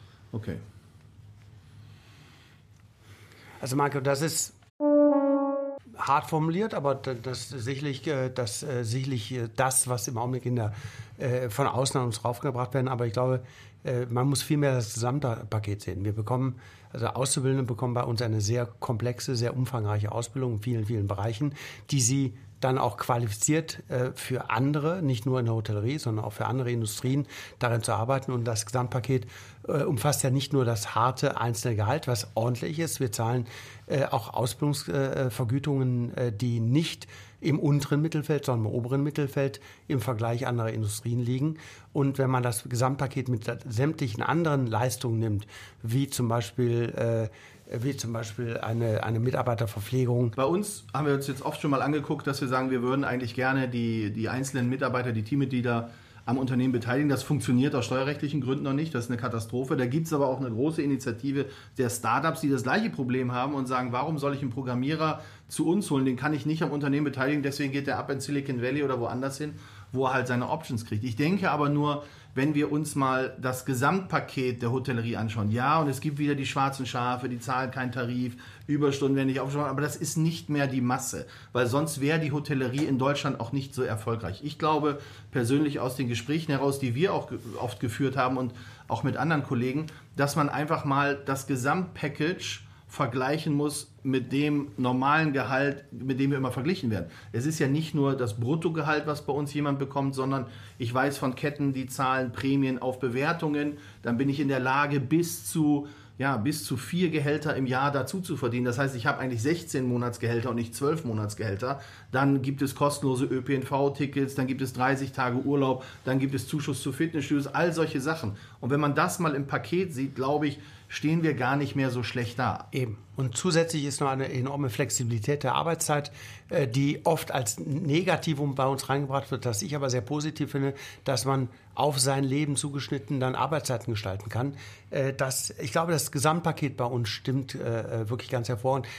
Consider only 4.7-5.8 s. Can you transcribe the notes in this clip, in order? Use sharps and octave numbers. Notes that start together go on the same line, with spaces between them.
D4
C#4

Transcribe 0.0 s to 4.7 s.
Okay. Also Marco, das ist